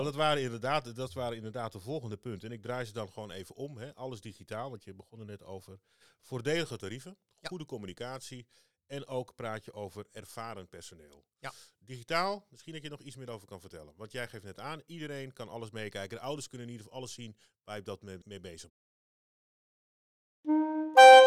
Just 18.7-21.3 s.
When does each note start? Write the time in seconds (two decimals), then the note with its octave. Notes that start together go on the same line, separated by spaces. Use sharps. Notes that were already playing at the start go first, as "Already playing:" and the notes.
20.47 D#4
20.97 C5 G5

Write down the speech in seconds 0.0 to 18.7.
Want dat waren, inderdaad, dat waren inderdaad de volgende punten. En ik draai ze dan gewoon even om. Hè. Alles digitaal, want je begon er net over. Voordelige tarieven, Ja. goede communicatie. En ook praat je over ervaren personeel. Ja. Digitaal, misschien dat je nog iets meer over kan vertellen. Want jij geeft net aan, iedereen kan alles meekijken. De ouders kunnen in ieder geval alles zien waar je op dat moment mee bezig